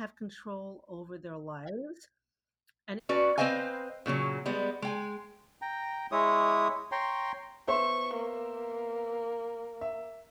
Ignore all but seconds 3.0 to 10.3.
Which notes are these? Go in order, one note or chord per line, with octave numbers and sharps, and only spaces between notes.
C#4 F#4 B4 D5
C4 B4 C5 D#5 F5 G#5
A#2 C#3 E3 F#3
G3 G#3 B3
G#3 G5 G#5
G5 A#5
G#3 E4 C#5 D#6
C#5 G5 A#5 C6
B3 C5 E5 C#6
A#3
E5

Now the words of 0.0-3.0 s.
have control over their lives and